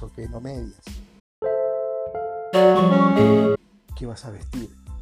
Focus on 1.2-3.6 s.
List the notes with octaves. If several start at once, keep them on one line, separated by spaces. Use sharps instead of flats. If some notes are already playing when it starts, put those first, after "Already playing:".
A4 C5 E5
A4 F5
F#3 D5
F3 G3 C#6
C#4
A2 A3 G#4 D#5